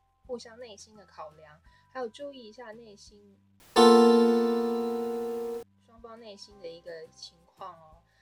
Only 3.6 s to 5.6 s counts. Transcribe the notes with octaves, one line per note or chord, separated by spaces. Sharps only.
A#3 B3 F4 A4